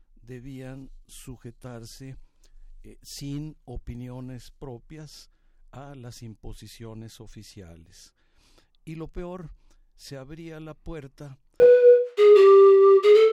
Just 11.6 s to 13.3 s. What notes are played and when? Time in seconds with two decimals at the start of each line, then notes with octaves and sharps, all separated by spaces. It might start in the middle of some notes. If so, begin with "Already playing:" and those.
Already playing: B4
12.17 G#4
12.35 G4
13.03 G#4
13.14 A4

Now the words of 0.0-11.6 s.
debían sujetarse eh, sin opiniones propias a las imposiciones oficiales. Y lo peor, se abría la puerta